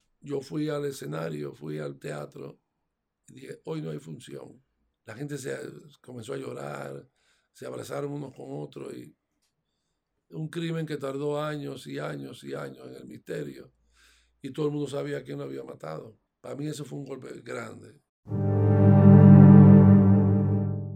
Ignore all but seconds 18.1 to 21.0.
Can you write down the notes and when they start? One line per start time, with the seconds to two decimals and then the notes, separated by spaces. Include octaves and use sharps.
18.28 G#2 D3 G3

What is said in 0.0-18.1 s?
Yo fui al escenario, fui al teatro y dije, hoy no hay función. La gente se comenzó a llorar, se abrazaron unos con otros y un crimen que tardó años y años y años en el misterio y todo el mundo sabía quién lo había matado. Para mí eso fue un golpe grande.